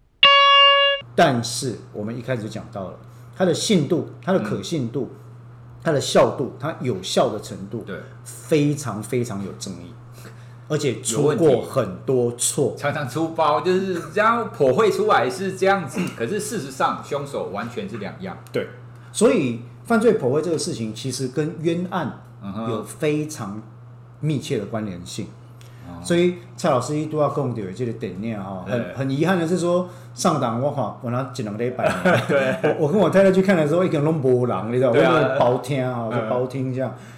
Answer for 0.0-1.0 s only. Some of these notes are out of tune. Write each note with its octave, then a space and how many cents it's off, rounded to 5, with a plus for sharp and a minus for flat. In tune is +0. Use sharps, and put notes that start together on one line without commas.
C#5 +20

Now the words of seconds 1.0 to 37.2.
但是我们一开始就讲到了它的信度、它的可信度、它的效度、它有效的程度，对，非常非常有争议，而且出过很多错，常常出包，就是这样剖绘出来是这样子， 可是事实上凶手完全是两样。对，所以犯罪剖绘这个事情，其实跟冤案。有非常密切的关联性，哦、所以蔡老师一都要跟我们有这个点念哈。很很遗憾的是说，上档我哈我拿只能得百年。对，我我跟我太太去看的时候，一个人都没人，你知道，我有包听啊，就包听这样。